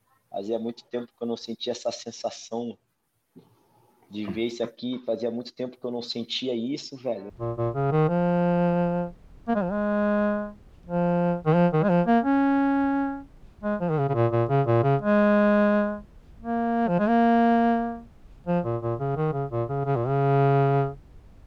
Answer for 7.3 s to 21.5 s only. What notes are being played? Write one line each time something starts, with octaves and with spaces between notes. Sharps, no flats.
A#2
A#2
C#3
D#3
F3
A#3
G#3
F3
G#3
F3
D#3
F3
D#3
G#3
F3
A#3
C#4
G#3
F3
D#3
C#3
C#3
A#2
A#2
C#3
A#2
C#3
G#3
A#3
F3
G#3
A#3
F3
A#2
A#2
C#3
D#3
C#3
A#2
C#3
C#3
A#2
C#3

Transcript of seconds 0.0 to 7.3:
Fazia muito tempo que eu não sentia essa sensação de ver isso aqui. Fazia muito tempo que eu não sentia isso, velho.